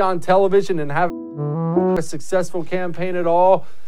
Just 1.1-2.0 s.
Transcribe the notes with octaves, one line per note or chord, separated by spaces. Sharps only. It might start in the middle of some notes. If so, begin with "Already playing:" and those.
Already playing: B3 E4
D3
E3
F#3 F#4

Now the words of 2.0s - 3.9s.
a successful campaign at all,